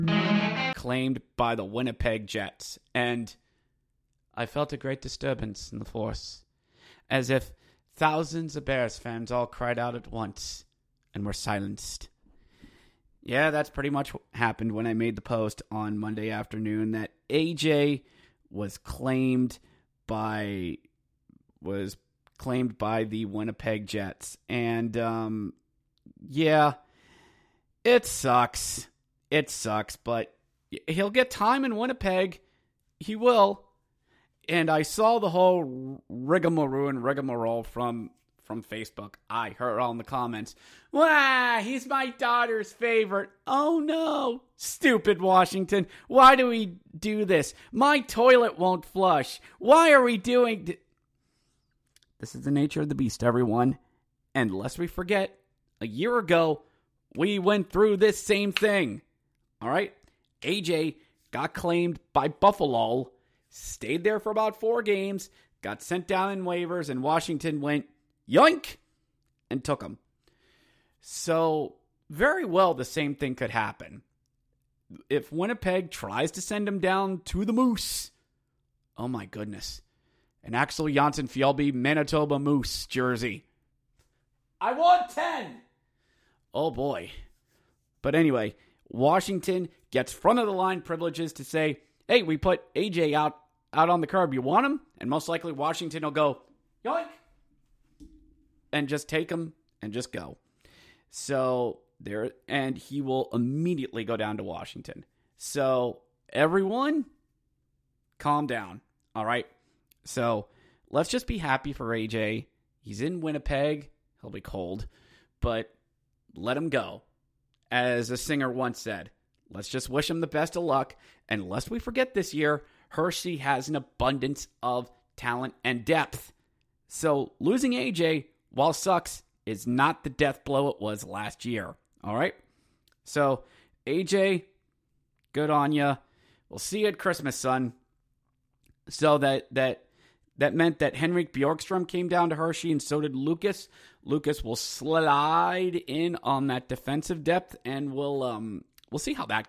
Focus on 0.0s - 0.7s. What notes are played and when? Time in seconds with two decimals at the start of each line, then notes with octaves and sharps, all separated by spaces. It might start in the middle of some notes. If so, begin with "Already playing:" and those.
Already playing: E3
0.09 G#3
0.17 F#3
0.25 G#3
0.37 G#3
0.40 A3
0.57 C4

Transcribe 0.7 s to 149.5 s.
claimed by the Winnipeg Jets, and I felt a great disturbance in the force, as if thousands of Bears fans all cried out at once and were silenced. Yeah, that's pretty much what happened when I made the post on Monday afternoon that AJ was claimed by was claimed by the Winnipeg Jets. And um yeah, it sucks. It sucks, but he'll get time in Winnipeg. He will. And I saw the whole rigmarole and rigmarole from from Facebook. I heard all in the comments. Wah, he's my daughter's favorite. Oh no. Stupid Washington. Why do we do this? My toilet won't flush. Why are we doing th- This is the nature of the beast, everyone. And lest we forget, a year ago, we went through this same thing. All right? AJ got claimed by Buffalo, stayed there for about four games, got sent down in waivers, and Washington went yoink and took him. So, very well, the same thing could happen. If Winnipeg tries to send him down to the Moose, oh my goodness. An Axel Jonsson Fjallby Manitoba Moose jersey. I want 10! Oh boy. But anyway, Washington gets front of the line privileges to say, hey, we put AJ out out on the curb. You want him? And most likely Washington will go, yoink, and just take him and just go. So there, and he will immediately go down to Washington. So everyone, calm down. All right. So let's just be happy for AJ. He's in Winnipeg. He'll be cold, but let him go. As a singer once said, let's just wish him the best of luck. And lest we forget this year, Hershey has an abundance of talent and depth. So losing AJ, while sucks, is not the death blow it was last year. All right? So, AJ, good on you. We'll see you at Christmas, son. So that that that meant that Henrik Bjorkstrom came down to Hershey, and so did Lucas. Lucas will slide in on that defensive depth, and we'll um we'll see how that